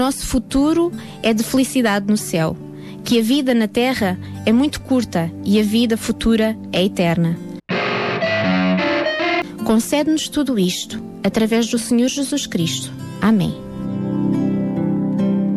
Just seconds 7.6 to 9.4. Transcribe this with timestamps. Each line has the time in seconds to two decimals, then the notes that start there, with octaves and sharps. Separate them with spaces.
7.70 F3 G3 A#3 F#4 G#4 C5
8.22 G#2 E3 E5
8.44 F#3 C#4
8.79 D4 E4 F4
9.06 D#5
9.19 E4 F4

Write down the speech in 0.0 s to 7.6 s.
nosso futuro é de felicidade no céu, que a vida na terra é muito curta e a vida futura é eterna.